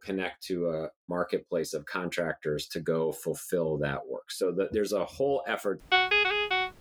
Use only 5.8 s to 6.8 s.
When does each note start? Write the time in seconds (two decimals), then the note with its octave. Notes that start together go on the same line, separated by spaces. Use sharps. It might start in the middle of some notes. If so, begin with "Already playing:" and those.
5.92 F#4
6.11 G#4
6.25 F#4
6.31 G#4
6.51 F#4